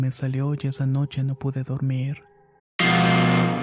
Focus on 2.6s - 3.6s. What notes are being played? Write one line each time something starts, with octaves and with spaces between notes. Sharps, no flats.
B2 F3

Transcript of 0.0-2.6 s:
me salió y esa noche no pude dormir.